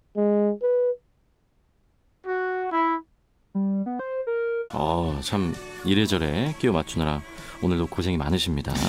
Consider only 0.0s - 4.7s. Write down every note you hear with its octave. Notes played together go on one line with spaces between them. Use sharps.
G#3
B4
F#4
E4
G3
B3
C5
A#4